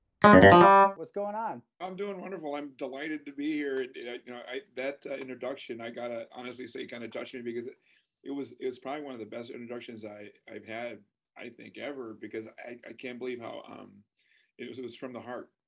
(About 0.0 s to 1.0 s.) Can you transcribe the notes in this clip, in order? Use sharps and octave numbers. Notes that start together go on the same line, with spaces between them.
G#3
F#2
G2
F3
G3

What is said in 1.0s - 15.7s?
What's going on? I'm doing wonderful. I'm delighted to be here. You know, I, that uh, introduction, I gotta honestly say, kind of touched me because it, it, was it was probably one of the best introductions I I've had, I think, ever. Because I, I can't believe how um, it was. It was from the heart,